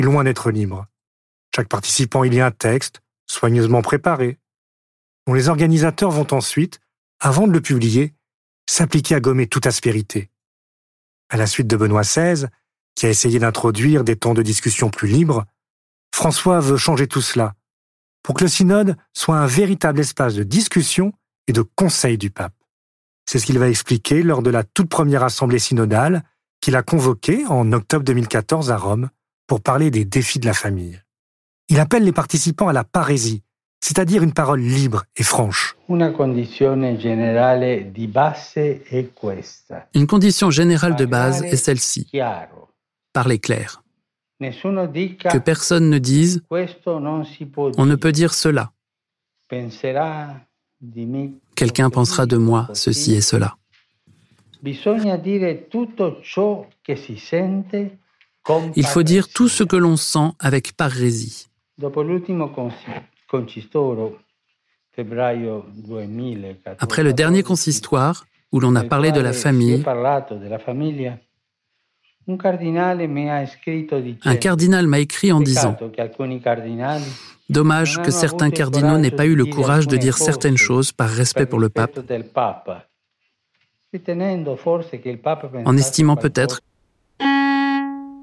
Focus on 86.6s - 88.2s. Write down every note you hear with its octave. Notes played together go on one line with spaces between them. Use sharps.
C#4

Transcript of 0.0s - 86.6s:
loin d'être libre. Chaque participant y lit un texte, soigneusement préparé, dont les organisateurs vont ensuite, avant de le publier, s'appliquer à gommer toute aspérité. À la suite de Benoît XVI, qui a essayé d'introduire des temps de discussion plus libres, François veut changer tout cela, pour que le synode soit un véritable espace de discussion et de conseil du pape. C'est ce qu'il va expliquer lors de la toute première assemblée synodale qu'il a convoquée en octobre 2014 à Rome pour parler des défis de la famille. Il appelle les participants à la parésie, c'est-à-dire une parole libre et franche. Une condition générale de base est celle-ci, parler clair. Que personne ne dise on ne peut dire cela, quelqu'un pensera de moi ceci et cela. Il faut dire tout ce que l'on sent avec parésie. Dopo l'ultimo consi- concistoro, febbraio 2014, Après le dernier consistoire, où l'on a parlé de la famille, Un cardinal m'a écrit en disant Dommage que certains cardinaux n'aient pas eu le courage de dire certaines choses par respect pour le pape, en estimant peut-être